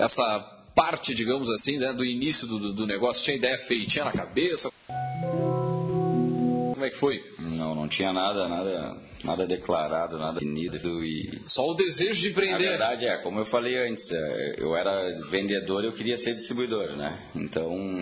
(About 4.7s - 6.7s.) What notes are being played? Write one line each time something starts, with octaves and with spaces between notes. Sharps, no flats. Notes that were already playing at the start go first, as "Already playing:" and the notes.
C3 F#5
E3
C5
E4
C3 F#4
E3
E3 F#4
B3
B3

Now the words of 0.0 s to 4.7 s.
essa parte, digamos assim, né, do início do, do- negócio? Tinha ideia feitinha na cabeça?